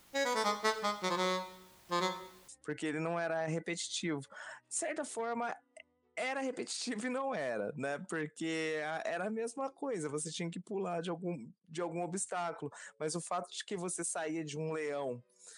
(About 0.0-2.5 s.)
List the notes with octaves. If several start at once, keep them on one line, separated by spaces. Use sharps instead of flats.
C#4
B3
A3
G#3
A3
G#3
F#3
F3
F#3
F3
F#3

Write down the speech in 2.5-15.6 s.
porque ele não era repetitivo. De certa forma, era repetitivo e não era, né? Porque era a mesma coisa, você tinha que pular de algum, de algum obstáculo, mas o fato de que você saía de um leão,